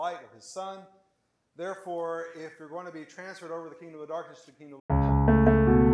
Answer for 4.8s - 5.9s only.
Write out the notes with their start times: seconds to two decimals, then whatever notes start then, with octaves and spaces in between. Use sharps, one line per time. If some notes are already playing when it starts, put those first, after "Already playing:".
4.90 C#2
5.08 C#2
5.28 A3
5.47 A3
5.67 B2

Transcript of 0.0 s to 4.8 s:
light of his Son, therefore, if you're going to be transferred over the kingdom of darkness to the kingdom